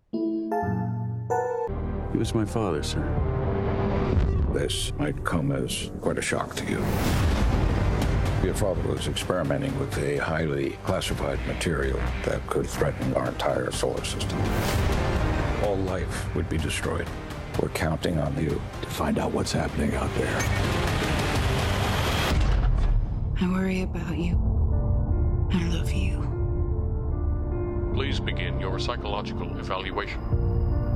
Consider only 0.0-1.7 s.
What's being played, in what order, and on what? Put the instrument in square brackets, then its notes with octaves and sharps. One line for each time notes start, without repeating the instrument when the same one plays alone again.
[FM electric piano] A3 E4
G#4 F5 A5
F#2 A#2
A#4 B4 F#5 A5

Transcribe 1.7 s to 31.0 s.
He was my father, sir. This might come as quite a shock to you. Your father was experimenting with a highly classified material that could threaten our entire solar system all life would be destroyed. We're counting on you to find out what's happening out there. I worry about you. I love you. Please begin your psychological evaluation.